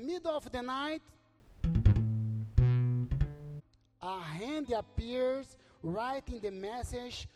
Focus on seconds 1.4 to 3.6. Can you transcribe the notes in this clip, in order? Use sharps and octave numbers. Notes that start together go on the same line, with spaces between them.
E3
A2
G#2
A2
B2
C#3
D3